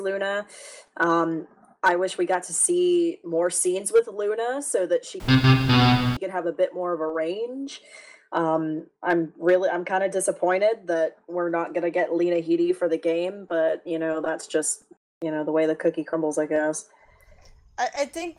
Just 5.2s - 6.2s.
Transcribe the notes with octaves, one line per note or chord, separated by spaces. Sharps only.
C3
C3
B2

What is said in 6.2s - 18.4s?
could have a bit more of a range. Um, I'm really, I'm kind of disappointed that we're not going to get Lena Headey for the game, but, you know, that's just, you know, the way the cookie crumbles, I guess. I, I think